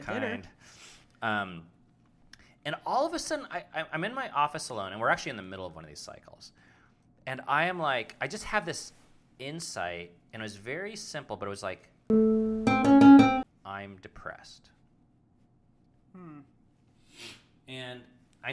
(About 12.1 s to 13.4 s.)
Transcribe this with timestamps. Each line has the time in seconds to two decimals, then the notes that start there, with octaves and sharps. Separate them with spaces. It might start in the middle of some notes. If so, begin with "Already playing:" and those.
Already playing: A3
12.67 C4
12.84 C#4
13.01 C#4
13.19 C4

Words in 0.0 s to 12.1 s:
what dinner. kind. Um, and all of a sudden, I, I, I'm in my office alone, and we're actually in the middle of one of these cycles. And I am like, I just have this insight, and it was very simple, but it was like,